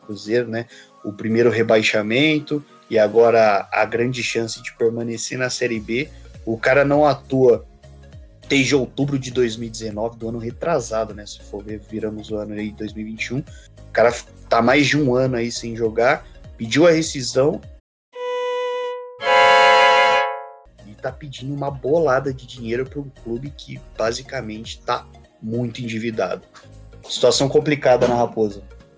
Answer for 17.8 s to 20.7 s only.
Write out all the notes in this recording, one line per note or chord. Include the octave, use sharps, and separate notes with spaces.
B4
A4 C5 C#5 F5 G#5 B5